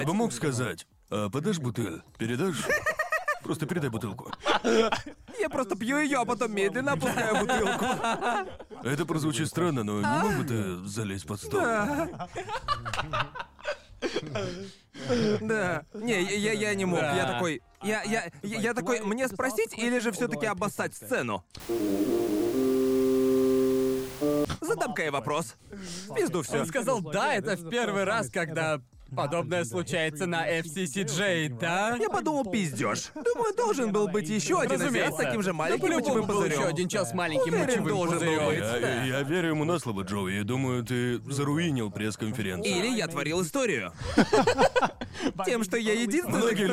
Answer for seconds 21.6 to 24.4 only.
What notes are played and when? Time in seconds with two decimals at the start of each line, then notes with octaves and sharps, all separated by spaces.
21.69 A#2
21.79 G#2
21.88 G2
21.98 G#2
22.06 C3
22.11 A#2
22.28 G#2
22.40 A#2
22.53 C3
24.21 D3